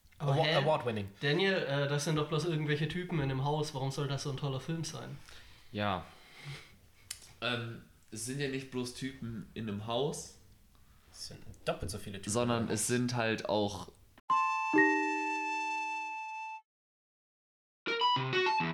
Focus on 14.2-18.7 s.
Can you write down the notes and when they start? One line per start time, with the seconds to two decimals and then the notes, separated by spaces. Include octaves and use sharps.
14.30 A5 C6
14.73 D#4 G4 A#6
17.88 A#4
18.01 B5
18.16 C3
18.33 F#4
18.46 A5
18.60 E2